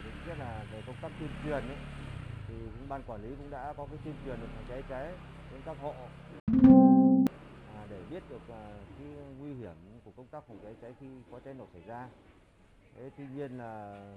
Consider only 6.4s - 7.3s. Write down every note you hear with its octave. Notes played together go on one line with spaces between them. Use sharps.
A3
C4
B3
C4
G3